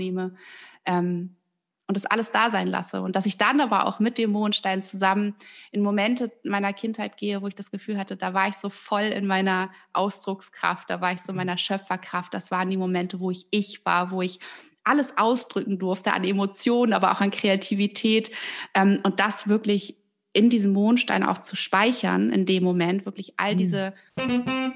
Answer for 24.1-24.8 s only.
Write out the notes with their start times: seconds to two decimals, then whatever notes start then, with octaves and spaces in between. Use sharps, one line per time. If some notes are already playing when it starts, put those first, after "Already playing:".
24.19 C4
24.29 B3
24.47 C4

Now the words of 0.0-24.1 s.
nehme ähm, und das alles da sein lasse. Und dass ich dann aber auch mit dem Mondstein zusammen in Momente meiner Kindheit gehe, wo ich das Gefühl hatte, da war ich so voll in meiner Ausdruckskraft, da war ich so in meiner Schöpferkraft. Das waren die Momente, wo ich ich war, wo ich alles ausdrücken durfte an Emotionen, aber auch an Kreativität ähm, und das wirklich in diesem Mondstein auch zu speichern, in dem Moment wirklich all mhm. diese